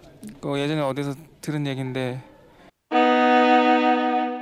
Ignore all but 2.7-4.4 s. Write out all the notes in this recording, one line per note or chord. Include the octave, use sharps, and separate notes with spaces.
B3 D#4